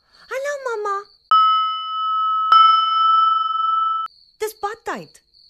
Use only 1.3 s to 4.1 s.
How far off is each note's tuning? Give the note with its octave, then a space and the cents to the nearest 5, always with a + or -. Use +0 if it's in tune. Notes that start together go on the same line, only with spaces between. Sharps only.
E6 -35
E6 -5